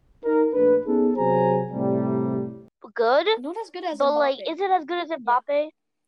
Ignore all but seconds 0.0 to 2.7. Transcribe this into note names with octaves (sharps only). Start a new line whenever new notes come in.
D#4 A#4
A#1 A3 D4 B4
B3 C#4 D#4 G#4 A4
C3 F#3 G#4 C5 G#5 A#5
A2 C3 G3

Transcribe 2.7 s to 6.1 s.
good, not as good as but Mbappe. like, is it as good as Mbappe?